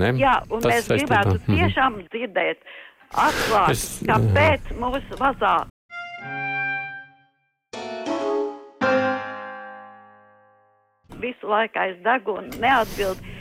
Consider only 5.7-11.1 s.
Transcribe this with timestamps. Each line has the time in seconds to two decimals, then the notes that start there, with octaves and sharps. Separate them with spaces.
5.91 F5
6.22 C#3 G5
7.73 A3 A#3 F#4
8.06 C#4 D4 E4 A5 C#6
8.20 G#4
8.81 G#2 C4 C5 F6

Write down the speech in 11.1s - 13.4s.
visu laiku aiz deguna neatbild